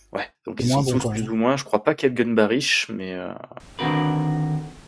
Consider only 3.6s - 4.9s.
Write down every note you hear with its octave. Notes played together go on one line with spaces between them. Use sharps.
D3 D#3 C4 F#4 A#4 B4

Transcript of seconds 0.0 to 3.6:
Ouais, donc ils sont bon, tous plus ou moins. Je crois pas qu'il y ait de Gun Barish, mais euh,